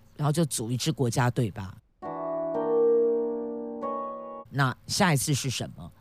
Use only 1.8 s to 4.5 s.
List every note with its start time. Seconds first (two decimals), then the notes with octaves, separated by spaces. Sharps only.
2.02 E3 D4 E4 F#4
2.54 A#3 D4 A#4 G5
3.81 B4 C#5 D#5 G#5